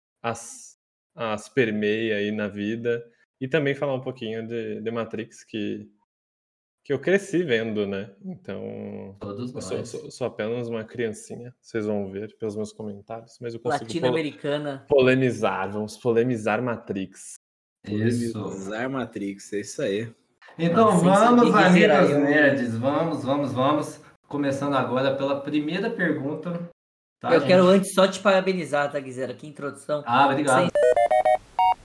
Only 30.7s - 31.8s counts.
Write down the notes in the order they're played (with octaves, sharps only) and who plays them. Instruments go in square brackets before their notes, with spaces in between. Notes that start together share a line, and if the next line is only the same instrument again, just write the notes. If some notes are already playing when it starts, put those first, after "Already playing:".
[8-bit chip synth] D5
B4 D#5
D5 F5
D#5 F#5
D#5 F#5
F#5 A#5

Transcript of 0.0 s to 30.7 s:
as, as permeia aí na vida. E também falar um pouquinho de, de Matrix, que, que eu cresci vendo, né? Então, Todos eu nós. sou, sou- sou apenas uma criancinha, vocês vão ver pelos meus comentários, mas eu consigo Latino-americana. polemizar, vamos polemizar Matrix. Isso. Polemizar Matrix, é isso aí. Então vamos, eu- nerds. Vamos, vamos, vamos. Começando agora pela primeira pergunta. tá, eu gente? quero antes só te parabenizar, tá, Guizera? Que introdução Ah, obrigado.